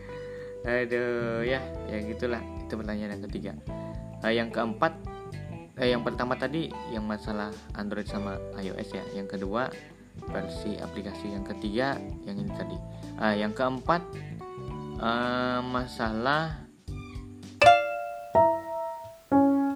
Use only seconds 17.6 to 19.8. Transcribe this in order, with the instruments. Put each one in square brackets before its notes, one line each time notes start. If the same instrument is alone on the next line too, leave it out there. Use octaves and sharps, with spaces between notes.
[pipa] D5 F5 [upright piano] E7
[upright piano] E5 A#5
C#4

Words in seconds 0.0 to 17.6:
Aduh ya ya gitulah. Itu pertanyaan yang ketiga. Uh, yang keempat eh, yang pertama tadi yang masalah Android sama iOS ya. Yang kedua versi aplikasi yang ketiga yang ini tadi. Uh, yang keempat uh, masalah